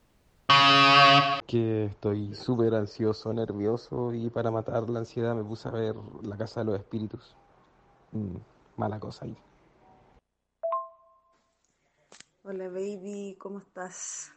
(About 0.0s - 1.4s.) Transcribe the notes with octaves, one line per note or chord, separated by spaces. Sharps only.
C#3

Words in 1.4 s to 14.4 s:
Que estoy súper ansioso, nervioso y para matar la ansiedad me puse a ver La Casa de los Espíritus. Mm, mala cosa ahí. Hola baby, ¿cómo estás?